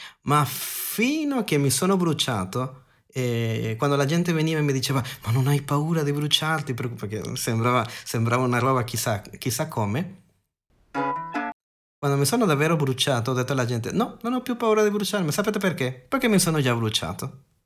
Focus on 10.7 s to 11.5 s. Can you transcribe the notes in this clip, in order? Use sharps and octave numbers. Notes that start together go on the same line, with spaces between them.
C#3 C#4 D4 G#4 A#4 B4
E3
A#3 D4 A4 C#5 E5 A5